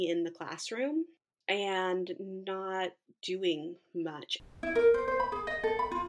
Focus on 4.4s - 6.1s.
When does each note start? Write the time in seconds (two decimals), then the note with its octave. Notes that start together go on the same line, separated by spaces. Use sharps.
4.63 E4
4.75 A#4
4.94 C5
5.08 C5
5.20 B5
5.32 G#4
5.47 D#5
5.63 A4
5.79 B5
5.91 F4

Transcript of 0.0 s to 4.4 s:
in the classroom and not doing much.